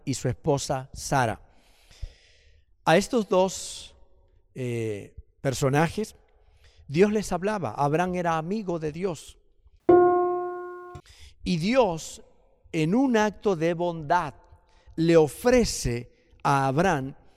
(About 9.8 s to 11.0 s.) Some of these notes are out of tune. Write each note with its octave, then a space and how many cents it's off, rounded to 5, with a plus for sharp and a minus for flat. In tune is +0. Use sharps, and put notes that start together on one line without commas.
F4 +35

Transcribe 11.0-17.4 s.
Y Dios, en un acto de bondad, le ofrece a Abraham